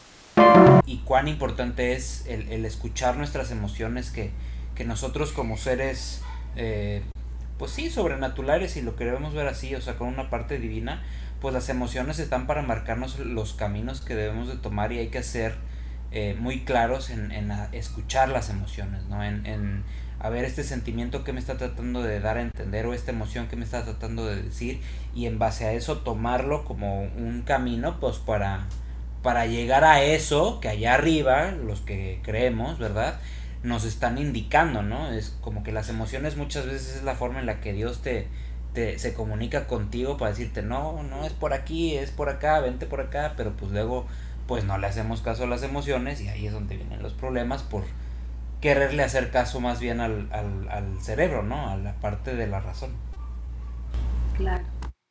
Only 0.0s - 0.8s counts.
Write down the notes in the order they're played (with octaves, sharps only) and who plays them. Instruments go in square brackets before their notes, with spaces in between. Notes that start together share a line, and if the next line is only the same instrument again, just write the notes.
[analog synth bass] A3 [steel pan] F4 D5 C6
[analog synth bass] F#3 [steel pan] E4 F#4
[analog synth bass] C#3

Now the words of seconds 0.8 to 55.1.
y cuán importante es el, el, escuchar nuestras emociones que, que nosotros como seres, eh, pues sí, sobrenaturales, y lo queremos ver así, o sea, con una parte divina, pues las emociones están para marcarnos los caminos que debemos de tomar y hay que hacer eh, muy claros en, en escuchar las emociones, ¿no? En, en a ver este sentimiento que me está tratando de dar a entender o esta emoción que me está tratando de decir y en base a eso tomarlo como un camino pues para para llegar a eso que allá arriba los que creemos verdad nos están indicando no es como que las emociones muchas veces es la forma en la que Dios te, te se comunica contigo para decirte no no es por aquí es por acá vente por acá pero pues luego pues no le hacemos caso a las emociones y ahí es donde vienen los problemas por quererle hacer caso más bien al, al, al cerebro, ¿no? A la parte de la razón. Claro.